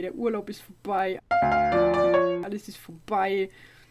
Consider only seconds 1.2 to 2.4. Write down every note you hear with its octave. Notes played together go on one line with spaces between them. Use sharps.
F5
D2
F5
F3 D5
D5
F3
C#5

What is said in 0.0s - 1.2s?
Der Urlaub ist vorbei.